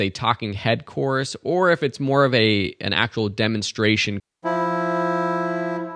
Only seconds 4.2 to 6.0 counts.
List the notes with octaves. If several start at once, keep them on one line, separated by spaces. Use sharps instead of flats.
F3 E4